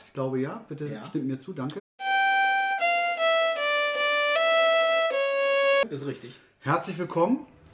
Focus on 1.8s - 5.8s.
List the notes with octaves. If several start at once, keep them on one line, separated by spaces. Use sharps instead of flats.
G5
F5
E5
D5
D5
E5
C#5